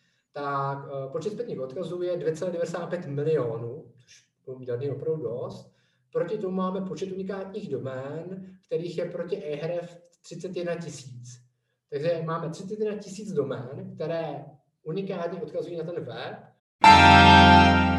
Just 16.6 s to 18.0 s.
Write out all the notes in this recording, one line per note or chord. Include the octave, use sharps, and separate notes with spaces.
F2 D3 G3 D#4 F5 G5 A5 E6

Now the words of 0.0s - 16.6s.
tak uh, počet zpětných odkazů je 2,95 milionů, což poměrně opravdu dost. Proti tomu máme počet unikátních domén, kterých je proti Ahref 31 tisíc. Takže máme 31 tisíc domén, které unikátně odkazují na ten web